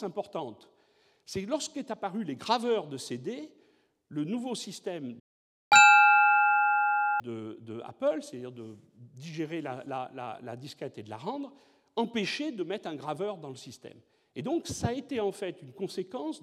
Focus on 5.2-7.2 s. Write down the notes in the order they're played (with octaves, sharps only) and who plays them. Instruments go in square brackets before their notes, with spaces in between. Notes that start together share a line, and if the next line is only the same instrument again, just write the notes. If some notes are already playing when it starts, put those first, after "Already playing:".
[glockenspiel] G#5 F6 G6 E7